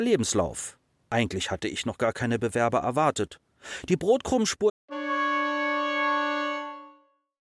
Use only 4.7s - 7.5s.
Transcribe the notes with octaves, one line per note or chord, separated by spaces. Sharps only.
D4 C#5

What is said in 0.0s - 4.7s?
Lebenslauf. Eigentlich hatte ich noch gar keine Bewerber erwartet. Die Brotkrummspur